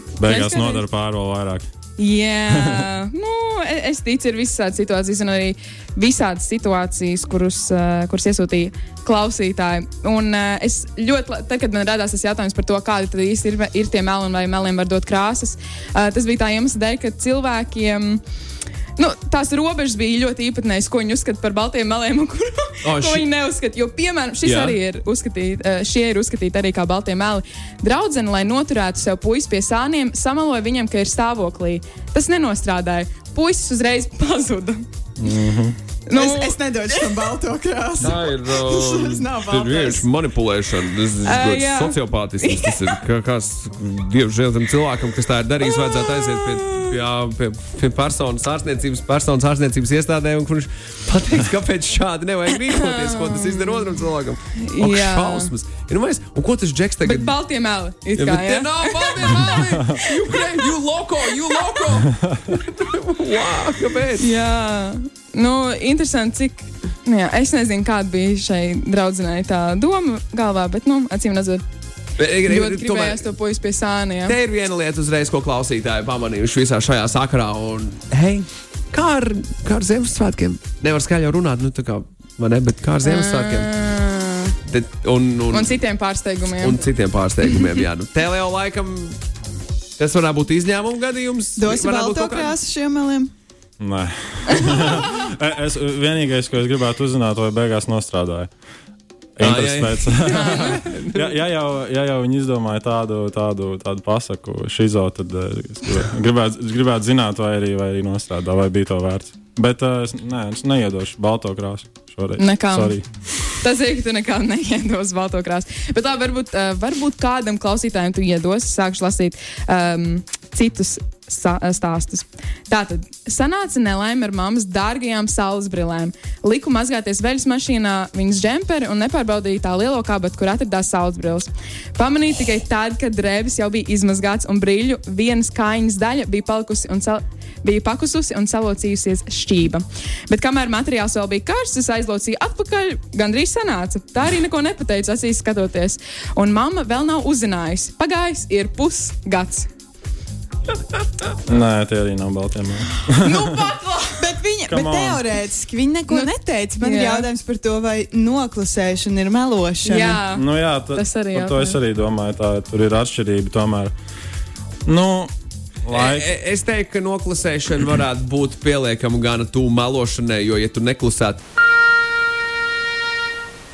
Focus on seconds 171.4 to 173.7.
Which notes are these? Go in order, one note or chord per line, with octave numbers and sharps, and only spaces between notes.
A#4 F6